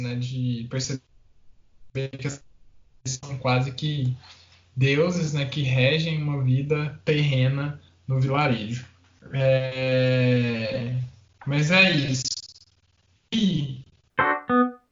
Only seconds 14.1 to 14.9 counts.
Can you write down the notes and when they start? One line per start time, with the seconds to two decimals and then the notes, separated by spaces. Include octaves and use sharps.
14.19 D4 F#4 A4 C5
14.50 B3